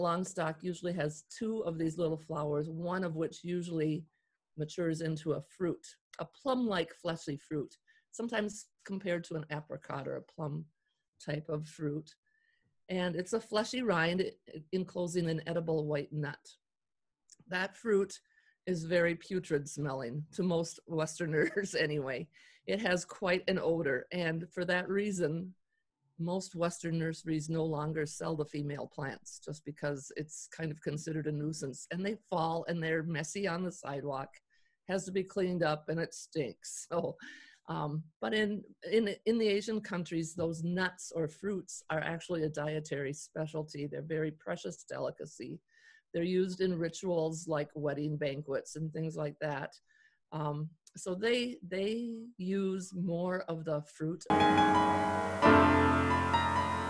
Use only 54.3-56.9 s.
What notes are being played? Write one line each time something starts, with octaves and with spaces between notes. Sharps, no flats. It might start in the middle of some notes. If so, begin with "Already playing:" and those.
Already playing: G1 F#2 D#3 G#3 G#5
G#5
G#5
B5
F2 C3 F3 A3 D4 B5
B5
A#5
B5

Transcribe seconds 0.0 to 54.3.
long stalk usually has two of these little flowers, one of which usually matures into a fruit, a plum-like fleshy fruit, sometimes compared to an apricot or a plum type of fruit. And it's a fleshy rind enclosing an edible white nut. That fruit is very putrid smelling to most Westerners anyway. It has quite an odor, and for that reason, most Western nurseries no longer sell the female plants just because it's kind of considered a nuisance. And they fall and they're messy on the sidewalk, has to be cleaned up, and it stinks. So, um, but in, in, in the Asian countries, those nuts or fruits are actually a dietary specialty. They're very precious delicacy. They're used in rituals like wedding banquets and things like that. Um, so they they use more of the fruit